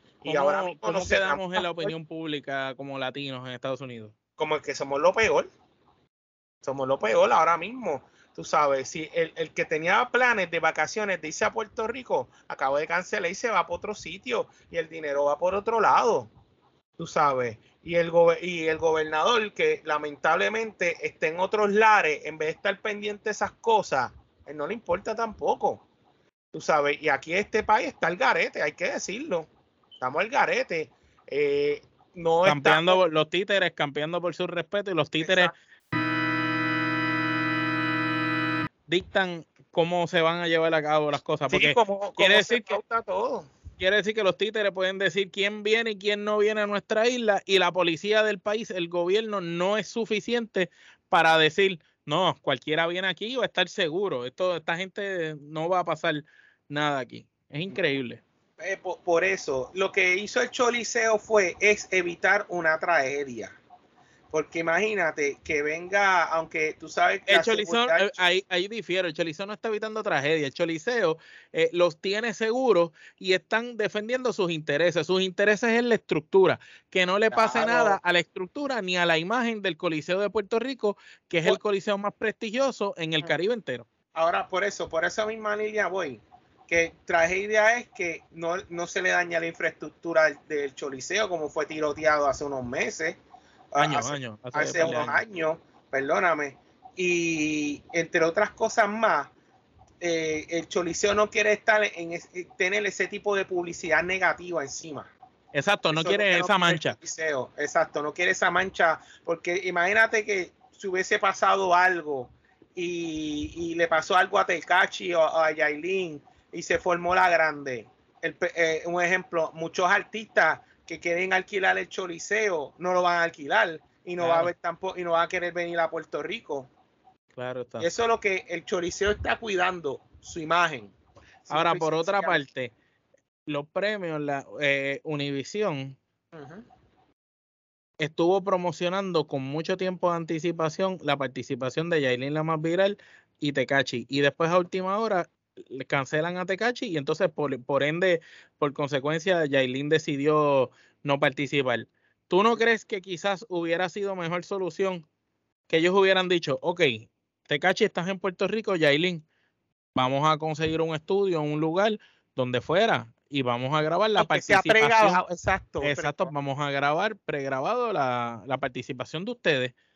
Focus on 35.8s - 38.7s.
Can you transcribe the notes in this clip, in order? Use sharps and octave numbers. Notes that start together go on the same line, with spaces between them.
B2 E3 D#4 B5